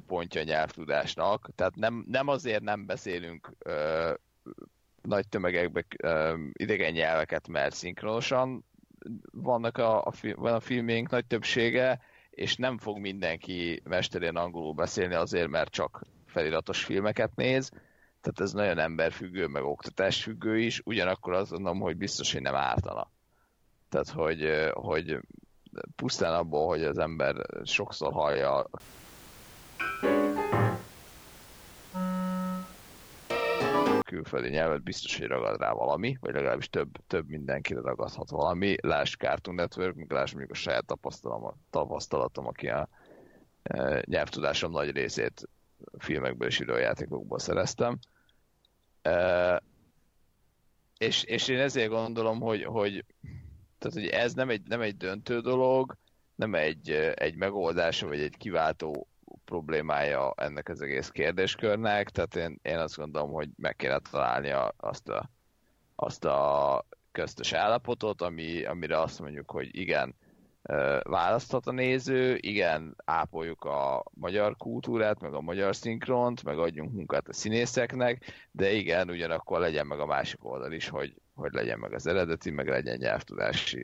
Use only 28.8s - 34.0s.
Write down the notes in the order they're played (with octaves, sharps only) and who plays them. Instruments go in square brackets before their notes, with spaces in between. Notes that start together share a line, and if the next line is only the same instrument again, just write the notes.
[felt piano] E6 F#6 G6 D7 D#7
G#3 C#4 D4 F#4 B4 C#5
G#4 A5
D#1 G#1 G#2 F3 G5 C6
[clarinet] F#3
[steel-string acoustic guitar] F3 [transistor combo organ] A#4 D5 E5
[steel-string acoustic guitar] F2 D3 C#4 [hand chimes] G#4 [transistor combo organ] E5
[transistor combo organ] B3 D4 [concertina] E4 D5
[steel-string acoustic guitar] G#2 B2 A5 [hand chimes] C4 A#4 C5 [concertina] G4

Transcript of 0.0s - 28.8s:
pontja a nyelvtudásnak. Tehát nem, nem azért nem beszélünk uh, nagy tömegekbe uh, idegen nyelveket, mert szinkronosan vannak a, a, van a filmjénk nagy többsége, és nem fog mindenki mesterén angolul beszélni azért, mert csak feliratos filmeket néz, tehát ez nagyon emberfüggő, meg oktatásfüggő is, ugyanakkor azt mondom, hogy biztos, hogy nem ártana. Tehát, hogy, hogy pusztán abból, hogy az ember sokszor hallja a